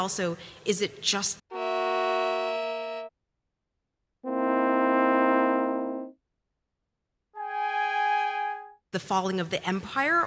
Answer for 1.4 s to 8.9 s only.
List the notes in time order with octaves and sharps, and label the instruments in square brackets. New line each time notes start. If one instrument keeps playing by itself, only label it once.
[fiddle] A#3 E5 [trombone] F#4
[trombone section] A#3 C4 D#4 E4
[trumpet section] G#4 G5 G#5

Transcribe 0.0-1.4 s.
also is it just